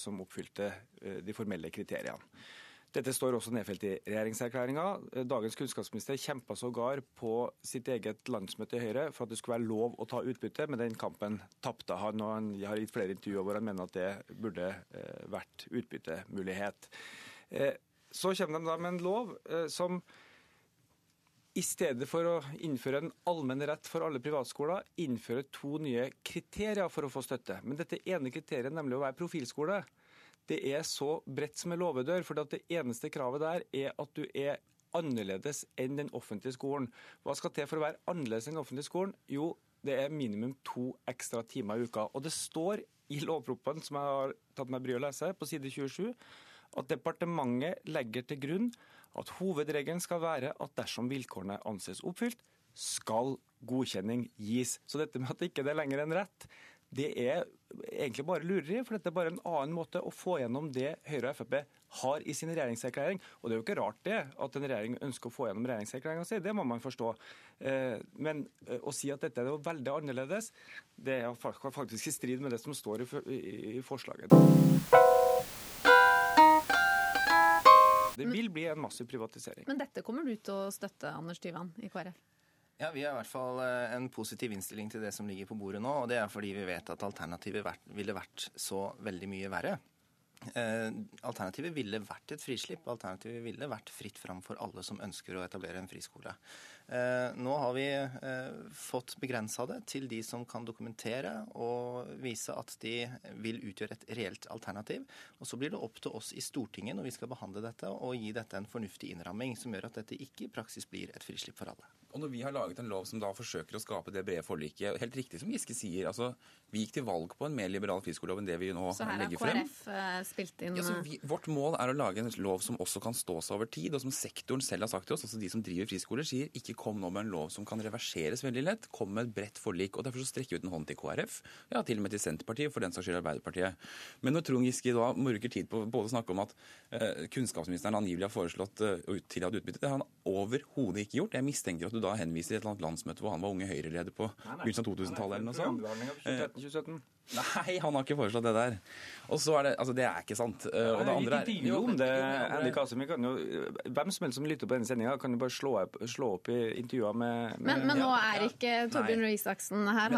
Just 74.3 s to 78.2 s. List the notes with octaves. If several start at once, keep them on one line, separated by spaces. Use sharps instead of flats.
D3 E3 G3 C4
B4 C5 E5 F#5
B4 F5 G5
D#4
F5 G5
G5
E4 G#5
C5 D#5 C#6